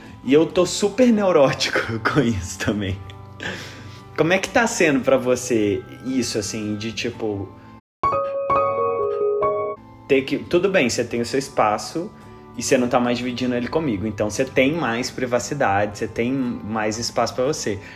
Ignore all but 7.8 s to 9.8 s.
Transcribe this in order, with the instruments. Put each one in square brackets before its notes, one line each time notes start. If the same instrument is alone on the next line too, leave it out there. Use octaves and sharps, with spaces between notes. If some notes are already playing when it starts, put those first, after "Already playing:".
[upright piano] C#6
[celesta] C#5 [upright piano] D#6
[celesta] C#5
[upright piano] C#6
[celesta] C#5 [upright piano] D#6
[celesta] A#4
G#4
G#4
[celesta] D#5 [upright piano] C#6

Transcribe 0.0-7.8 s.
E eu tô super neurótico com isso também. Como é que tá sendo para você isso, assim, de tipo,